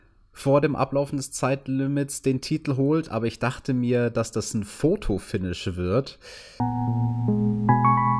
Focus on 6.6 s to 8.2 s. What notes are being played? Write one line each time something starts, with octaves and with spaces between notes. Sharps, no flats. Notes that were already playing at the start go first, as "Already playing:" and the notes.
Already playing: A#2 B3 F#5 G#5 A#5
A#2
G#3
B2 G#5 B5
C#6
B5